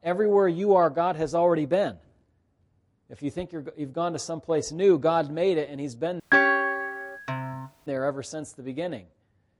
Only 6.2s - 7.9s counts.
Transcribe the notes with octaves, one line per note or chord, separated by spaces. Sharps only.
C#4 G4 C#5 G#6
C3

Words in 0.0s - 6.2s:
Everywhere you are, God has already been. If you think you have gone to someplace new, God made it and He's been